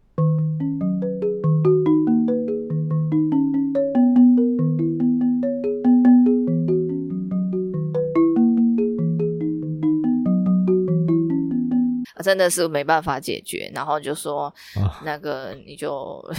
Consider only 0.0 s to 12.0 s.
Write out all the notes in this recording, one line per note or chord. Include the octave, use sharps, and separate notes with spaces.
D#3
D#3
C#4
F#3
B4
G#4
D#3
F#4
D#4
A#3
B4
G#4
D#3
D#3
D#4
C#4
C#4
C#5
B3
B3
A#4
D#3
E4
B3
B3
C#5
G#4
B3
B3
G#4
E3
F#4
C#4
F#3
F#3
F#4
D#3
B4
E4
A#3
A#3
G#4
E3
G#4
D#4
D#3
D#4
B3
F#3
F#3
F#4
E3
E4
C#4
B3
B3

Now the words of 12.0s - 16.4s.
真的是没办法解决，然后就说那个你就